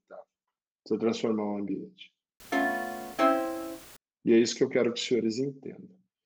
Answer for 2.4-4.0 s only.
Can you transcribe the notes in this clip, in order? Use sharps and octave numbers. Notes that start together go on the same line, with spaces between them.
A3 B3 C#4 F4
C4 C#4 E4 C5